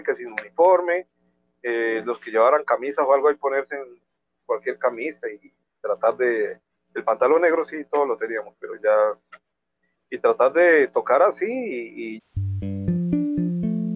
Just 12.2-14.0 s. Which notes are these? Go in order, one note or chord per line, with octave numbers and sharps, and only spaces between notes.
G2
G2
F3
D4
F3
A3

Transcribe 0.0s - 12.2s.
que sin uniforme, eh, los que llevaran camisas o algo ahí ponerse en cualquier camisa y tratar de, el pantalón negro sí, todo lo teníamos, pero ya, y tratar de tocar así y,